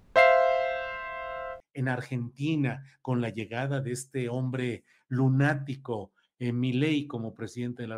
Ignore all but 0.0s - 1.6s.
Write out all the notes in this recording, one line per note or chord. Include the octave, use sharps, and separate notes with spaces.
C5 E5 F5 C7